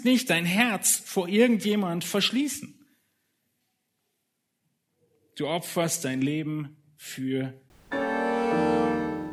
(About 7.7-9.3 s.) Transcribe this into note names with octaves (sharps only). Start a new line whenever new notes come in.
G3 A#3 C#4 D4 A4 A6
F2 D#3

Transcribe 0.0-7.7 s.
nicht dein Herz vor irgendjemand verschließen. Du opferst dein Leben für